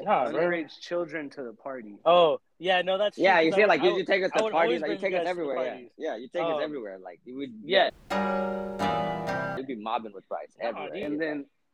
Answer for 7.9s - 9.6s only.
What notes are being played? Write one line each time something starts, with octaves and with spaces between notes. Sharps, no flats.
F#3 G3 G#4 A#4 F#5
A#2 E3 B3 D5 E5
C3 G3 G4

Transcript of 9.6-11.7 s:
we'd be mobbing with Bryce Nah, everywhere. dude. and then,